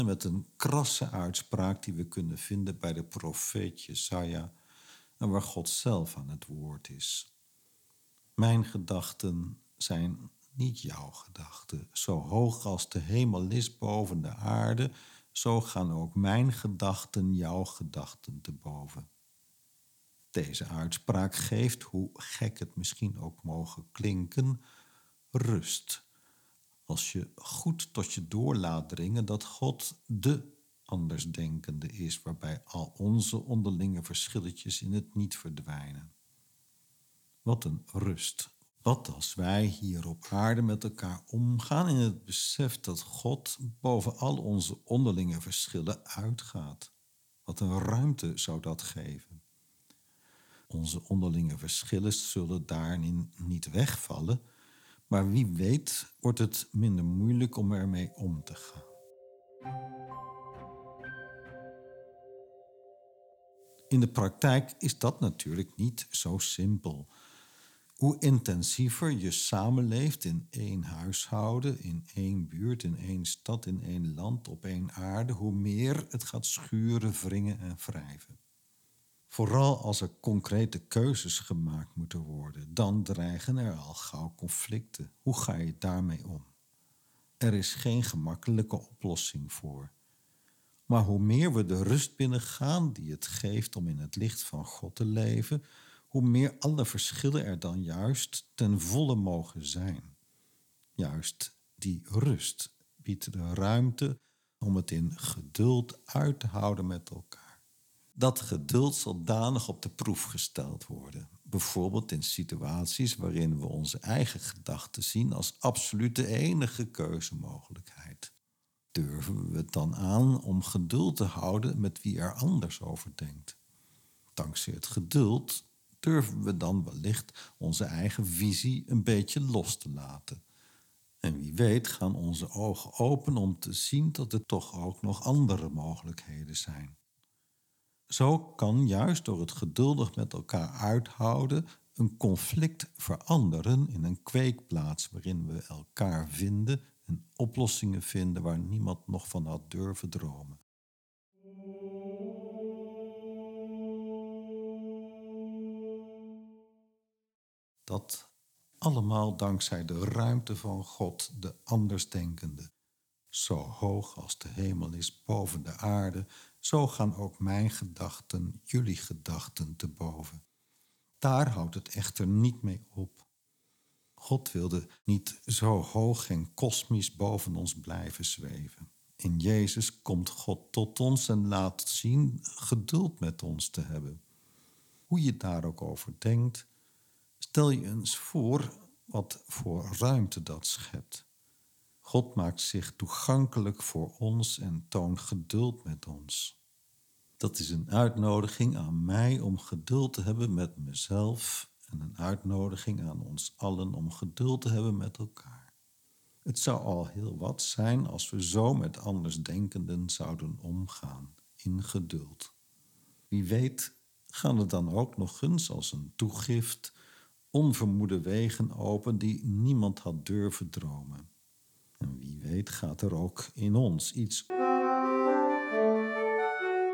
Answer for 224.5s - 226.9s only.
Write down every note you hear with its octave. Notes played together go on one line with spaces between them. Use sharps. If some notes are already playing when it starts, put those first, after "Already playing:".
Already playing: F#4
C4
C4
G4
D4
D5
A3
D5
A4
F#5
F#4